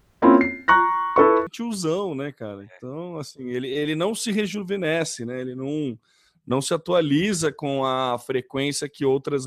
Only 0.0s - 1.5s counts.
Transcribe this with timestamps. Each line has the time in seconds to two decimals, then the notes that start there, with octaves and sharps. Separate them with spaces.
0.22 A#3 C4 C#4 E4 F4
0.41 C7
0.68 A#5 C#6 F#6 A#6
1.16 E4 A4 B4 C#6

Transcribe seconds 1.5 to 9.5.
tiozão, né, cara? Então, assim, ele, ele não se rejuvenesce, né? Ele não, não se atualiza com a frequência que outras